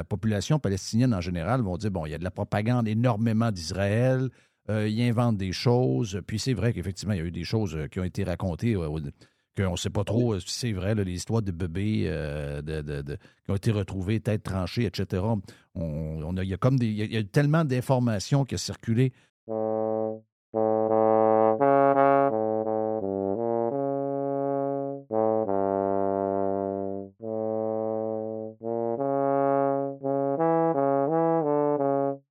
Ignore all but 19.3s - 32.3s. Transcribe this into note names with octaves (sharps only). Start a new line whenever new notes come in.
A2
A2
A2
C#3
C#3
A2
A2
G2
A#2
C#3
A2
G2
A2
A#2
C#3
C#3
E3
C#3
E3
D3
C#3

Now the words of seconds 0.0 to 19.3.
population palestinienne en général vont dire, bon, il y a de la propagande énormément d'Israël, euh, ils inventent des choses, puis c'est vrai qu'effectivement, il y a eu des choses euh, qui ont été racontées, qu'on ne sait pas trop si c'est vrai, l'histoire de bébés qui ont été retrouvés, tête tranchée, etc. On, il, y a comme il y a tellement d'informations qui ont circulé